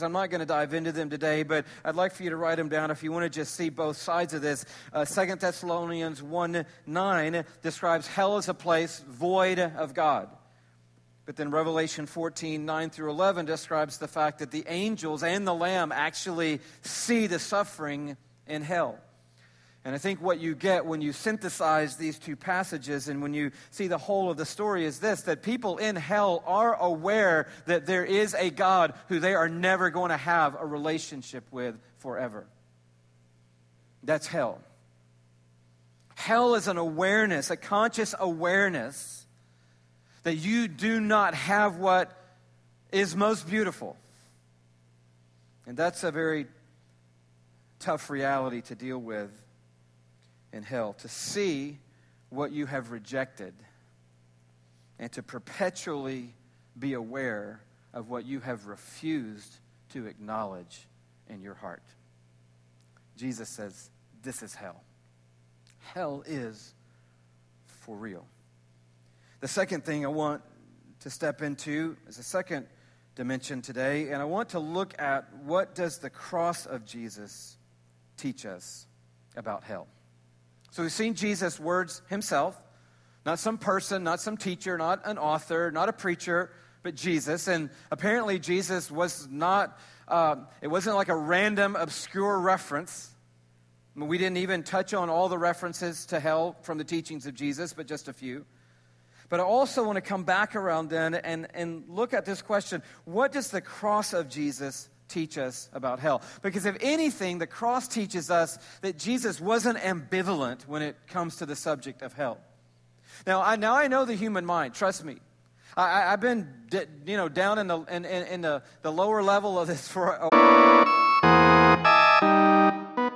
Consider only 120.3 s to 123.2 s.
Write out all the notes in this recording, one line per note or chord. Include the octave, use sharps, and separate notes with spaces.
A#3 B3 D4 E4 C#5 D5
C#6 E6
E2 A#3 G#4 C5 F#5 D#6
D#5 E5 G#5 A5 D6 E6
G3 D#4
B3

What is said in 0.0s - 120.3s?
I'm not going to dive into them today, but I'd like for you to write them down if you want to just see both sides of this. Uh, 2 Thessalonians 1 9 describes hell as a place void of God. But then Revelation 14, 9 through 11 describes the fact that the angels and the Lamb actually see the suffering in hell. And I think what you get when you synthesize these two passages and when you see the whole of the story is this that people in hell are aware that there is a God who they are never going to have a relationship with forever. That's hell. Hell is an awareness, a conscious awareness that you do not have what is most beautiful. And that's a very tough reality to deal with in hell, to see what you have rejected, and to perpetually be aware of what you have refused to acknowledge in your heart. Jesus says, This is hell. Hell is for real. The second thing I want to step into is a second dimension today, and I want to look at what does the cross of Jesus teach us about hell. So we've seen Jesus' words himself, not some person, not some teacher, not an author, not a preacher, but Jesus. And apparently, Jesus was not, uh, it wasn't like a random, obscure reference. I mean, we didn't even touch on all the references to hell from the teachings of Jesus, but just a few. But I also want to come back around then and, and look at this question what does the cross of Jesus teach us about hell. Because if anything, the cross teaches us that Jesus wasn't ambivalent when it comes to the subject of hell. Now, I, now I know the human mind, trust me. I, have been, you know, down in the in, in, the, the lower level of this for a